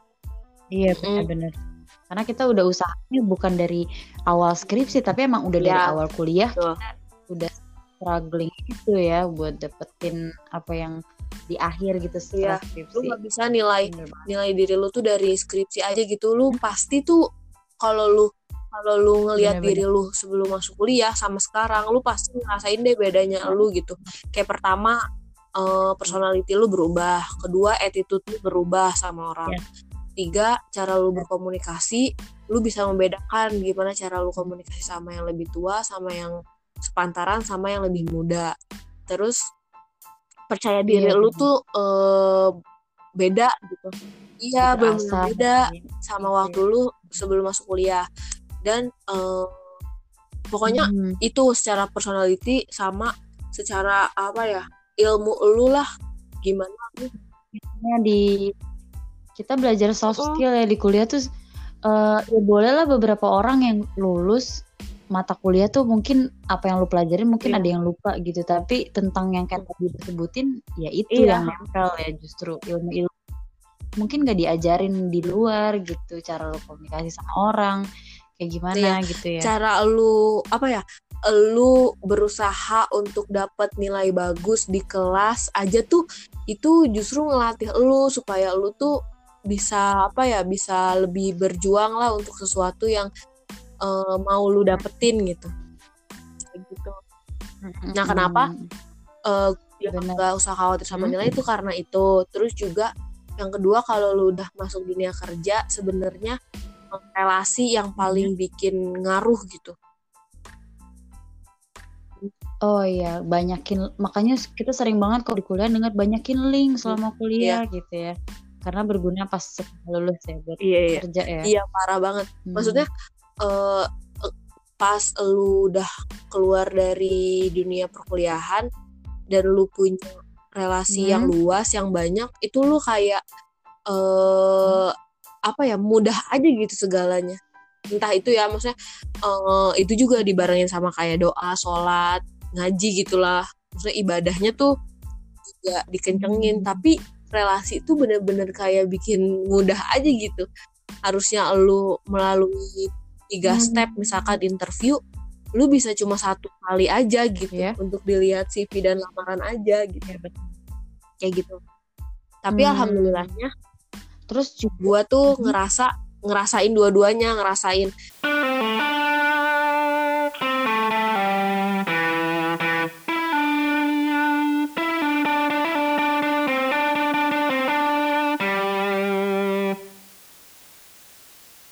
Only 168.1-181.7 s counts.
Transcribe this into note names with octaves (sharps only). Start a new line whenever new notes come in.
D4
C4
A3
D4
C4
A3
A3
G3
E3
E3
E4
D4
E4
D4
D4
D4
E4
D4
D4
D4
C4
D4
D4
D4
D4
C4
D4
G3